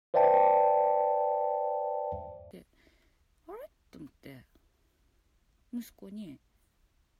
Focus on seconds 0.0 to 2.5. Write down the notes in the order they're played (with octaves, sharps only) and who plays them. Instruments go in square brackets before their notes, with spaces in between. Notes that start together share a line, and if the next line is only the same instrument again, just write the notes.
[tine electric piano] B4 C5 D5 E5 G5 A5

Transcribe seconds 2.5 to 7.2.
であれ？と思って息子に